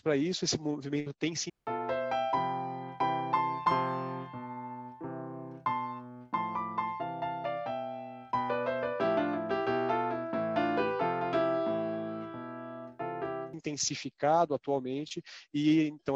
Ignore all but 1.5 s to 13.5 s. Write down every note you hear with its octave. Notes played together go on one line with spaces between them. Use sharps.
B2 F4 A4
C5 E5
E5 G5
C3 F3 G5 B5
C3 E3 G5 B5
A5 C6
C3 F3 A5 C6
B2
C3 E3
B2 A5 C6
A2 F3 A5 C6
B5 D6
A5 C6
C3 E3 F5 A5
F5 A5
D5 F5
B2 E5 G5
B2 G5 B5
B4 D5
C5 E5
B4 D5
A2 F3 E4 G4
D4 F4
E4
E4 G4
B2 E4 G4
F4 A4
E4
A2 E3 E4
D4 F4
G4 B4
C3 F3 F4 A4
F4
E4 G4
A2 E3
B2
C3 E3 F4 A4
E4 G4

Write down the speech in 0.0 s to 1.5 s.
para isso, esse movimento tem se